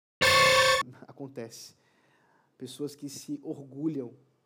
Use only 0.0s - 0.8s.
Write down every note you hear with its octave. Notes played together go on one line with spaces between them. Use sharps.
C5 C#5 C#6 A6